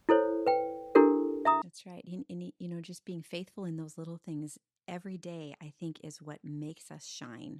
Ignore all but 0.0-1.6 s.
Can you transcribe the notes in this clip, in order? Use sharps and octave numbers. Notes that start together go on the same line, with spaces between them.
E4 A4 C5 C#5
B4 G5
D4 E4 G4 A4 A#4
E5 A#5 D#6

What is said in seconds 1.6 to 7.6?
That's right. And, and, you know, just being faithful in those little things every day, I think, is what makes us shine.